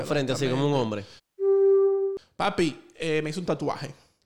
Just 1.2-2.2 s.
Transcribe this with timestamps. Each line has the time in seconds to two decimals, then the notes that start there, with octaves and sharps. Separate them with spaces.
1.40 G4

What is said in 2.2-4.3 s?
Papi, eh, me hizo un tatuaje.